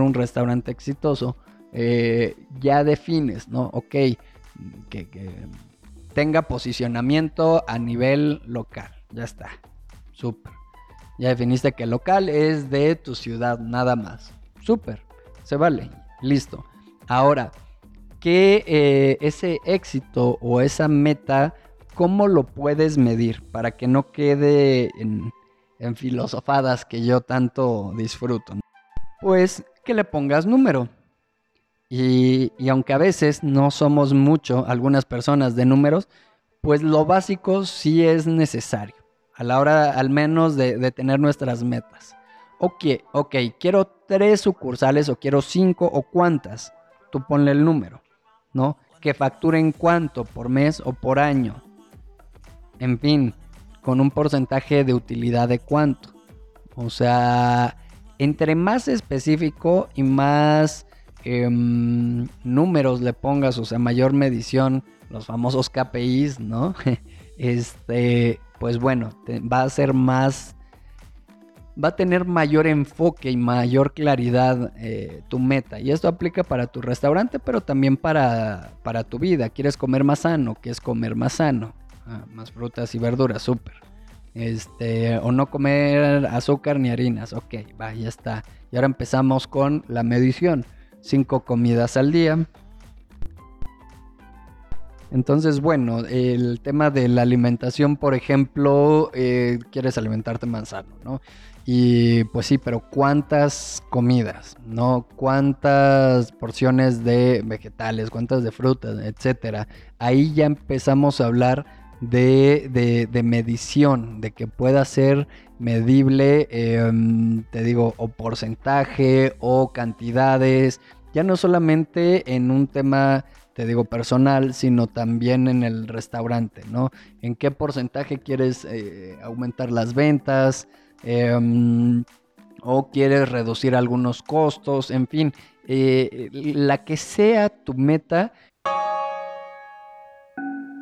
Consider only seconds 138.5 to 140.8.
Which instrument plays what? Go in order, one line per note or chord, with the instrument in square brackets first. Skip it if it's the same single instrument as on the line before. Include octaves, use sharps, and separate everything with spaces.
[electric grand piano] C#5 D#5 G#5 [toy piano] C#6 D#6
[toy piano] C#4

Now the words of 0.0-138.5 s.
un restaurante exitoso, eh, ya defines, ¿no? Ok, que, tenga posicionamiento a nivel local. Ya está. Súper. Ya definiste que local es de tu ciudad, nada más. Súper. Se vale. Listo. Ahora, que eh, ese éxito o esa meta, ¿cómo lo puedes medir? Para que no quede en, filosofadas que yo tanto disfruto. Pues que le pongas número. Y, y, aunque a veces no somos mucho, algunas personas de números, pues lo básico sí es necesario. A la hora al menos de, de tener nuestras metas. Ok, ok, quiero tres sucursales o quiero cinco o cuántas. Tú ponle el número. ¿no? Que facturen cuánto por mes o por año. En fin, con un porcentaje de utilidad de cuánto. O sea, entre más específico y más eh, números le pongas, o sea, mayor medición, los famosos KPIs, ¿no? este, pues bueno, va a ser más va a tener mayor enfoque y mayor claridad eh, tu meta. Y esto aplica para tu restaurante, pero también para, para tu vida. ¿Quieres comer más sano? ¿Qué es comer más sano? Ah, más frutas y verduras, súper. Este, o no comer azúcar ni harinas. Ok, va, ya está. Y ahora empezamos con la medición. Cinco comidas al día. Entonces, bueno, el tema de la alimentación, por ejemplo, eh, quieres alimentarte más sano, ¿no? Y pues sí, pero ¿cuántas comidas? ¿No? ¿Cuántas porciones de vegetales? ¿Cuántas de frutas? Etcétera. Ahí ya empezamos a hablar de, de, de medición, de que pueda ser medible, eh, te digo, o porcentaje o cantidades. Ya no solamente en un tema te digo, personal, sino también en el restaurante, ¿no? ¿En qué porcentaje quieres eh, aumentar las ventas? Eh, o quieres reducir algunos costos, en fin, eh, la que sea tu meta